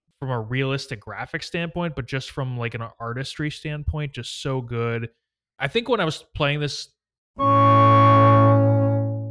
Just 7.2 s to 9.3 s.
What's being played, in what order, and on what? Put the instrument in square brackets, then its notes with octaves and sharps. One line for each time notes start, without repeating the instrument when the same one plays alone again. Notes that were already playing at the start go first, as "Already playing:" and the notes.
[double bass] A2 C#4 [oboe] C#6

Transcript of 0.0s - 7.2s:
from a realistic graphic standpoint, but just from like an artistry standpoint, just so good. I think when I was playing this,